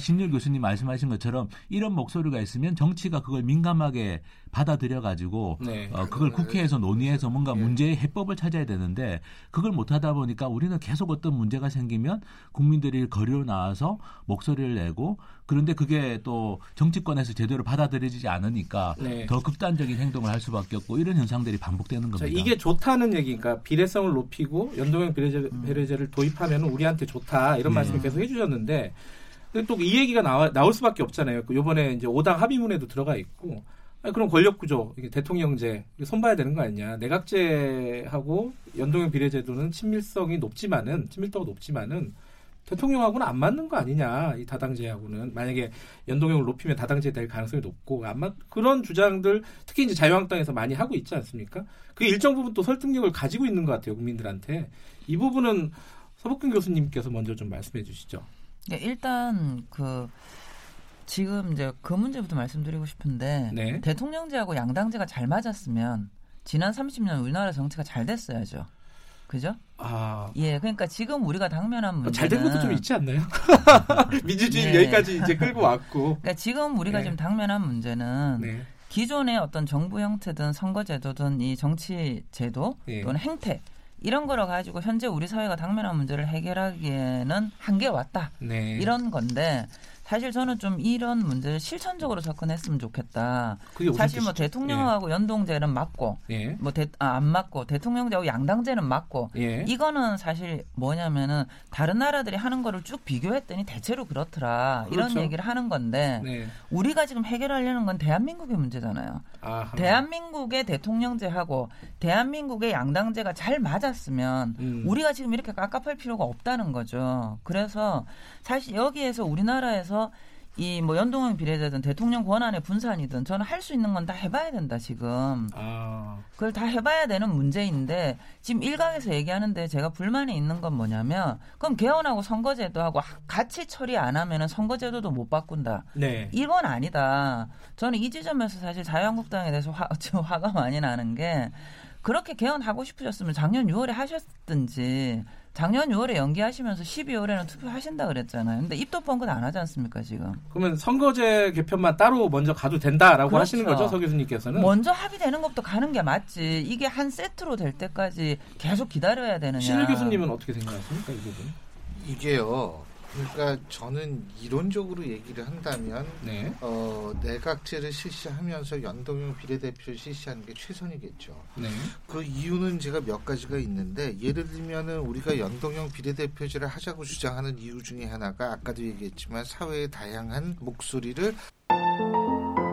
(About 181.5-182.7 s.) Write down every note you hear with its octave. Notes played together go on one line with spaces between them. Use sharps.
F3 A5
A3
A#5
F2
F3 B5